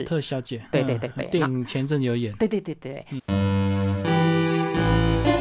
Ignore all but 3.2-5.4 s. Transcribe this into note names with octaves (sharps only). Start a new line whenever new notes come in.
G2
E3 G4
A1 E3
D4 F4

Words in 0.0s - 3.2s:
波，特小姐，对对嗯对。对电影前阵有演，对对对对，嗯。